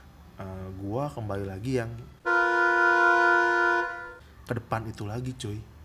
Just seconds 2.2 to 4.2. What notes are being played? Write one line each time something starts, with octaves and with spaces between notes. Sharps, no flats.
F4 A#4 B4